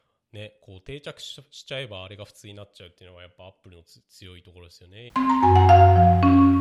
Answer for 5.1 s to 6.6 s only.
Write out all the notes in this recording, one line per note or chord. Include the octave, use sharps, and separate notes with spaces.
C4 C6
A#5
F#2 G#5
F#5
F#2 F5
F3
C#4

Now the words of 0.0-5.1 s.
ねこう定着ししちゃえばあれが普通になっちゃうっていうのはやっぱアップルのつ強いところですよね。